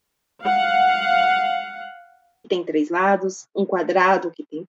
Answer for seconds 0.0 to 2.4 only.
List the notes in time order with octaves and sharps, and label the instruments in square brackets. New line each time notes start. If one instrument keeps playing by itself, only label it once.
[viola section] F5 F#5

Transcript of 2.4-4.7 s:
tem três lados, um quadrado que tem